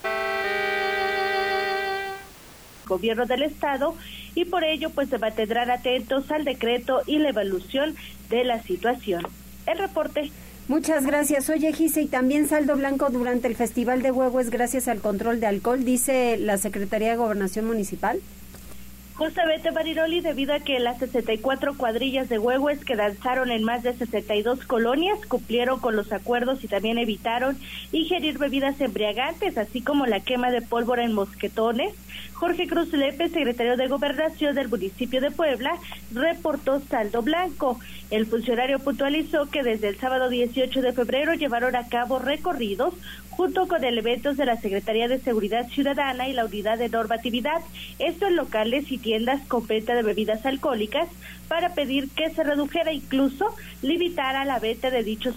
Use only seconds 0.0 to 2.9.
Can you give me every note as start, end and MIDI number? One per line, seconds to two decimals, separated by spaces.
0.04 0.42 57
0.04 2.25 67
0.44 2.18 56